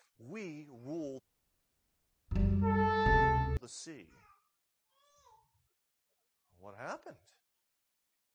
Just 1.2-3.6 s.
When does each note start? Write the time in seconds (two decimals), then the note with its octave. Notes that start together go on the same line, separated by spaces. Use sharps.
2.31 F#2 G3
2.64 A4
3.06 C#2 C3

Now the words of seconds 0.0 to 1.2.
We rule